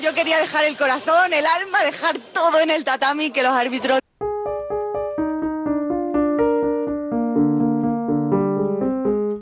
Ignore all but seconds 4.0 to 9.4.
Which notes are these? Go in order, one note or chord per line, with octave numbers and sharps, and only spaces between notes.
G#4
D5
G#4
D5
D#4
D#4
D4
F4
D4
A#4
D4
D4
A#3
D3
A#3
A#3
D3
G3
G#3
C4
G#3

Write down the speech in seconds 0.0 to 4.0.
Yo quería dejar el corazón, el alma, dejar todo en el tatami, que los árbitros